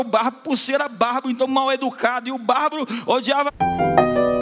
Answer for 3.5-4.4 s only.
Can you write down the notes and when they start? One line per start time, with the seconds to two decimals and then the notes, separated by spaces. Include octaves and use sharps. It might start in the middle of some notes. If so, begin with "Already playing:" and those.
3.60 F2 G5
3.79 D#3 G3 B3 F5
3.97 B2 D#5
4.15 B3 D5